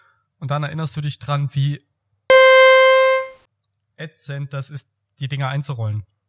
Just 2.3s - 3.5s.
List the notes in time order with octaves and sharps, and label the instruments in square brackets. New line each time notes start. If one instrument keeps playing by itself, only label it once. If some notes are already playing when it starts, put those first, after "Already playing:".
Already playing: [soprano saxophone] C5